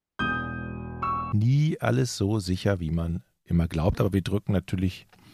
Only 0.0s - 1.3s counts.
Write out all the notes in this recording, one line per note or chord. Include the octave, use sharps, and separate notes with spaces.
E1 E2 B2 G#3 D#6 G6
C#6 E6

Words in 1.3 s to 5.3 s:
nie alles so sicher, wie man immer glaubt, aber wir drücken natürlich